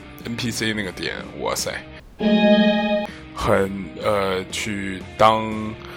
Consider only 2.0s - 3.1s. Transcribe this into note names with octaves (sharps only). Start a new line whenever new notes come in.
F#3 G#3 A3 D#5 G#5